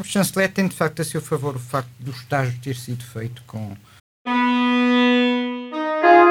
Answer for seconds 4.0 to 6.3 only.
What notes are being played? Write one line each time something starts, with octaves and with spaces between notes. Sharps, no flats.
B3
D#4
F4 G#4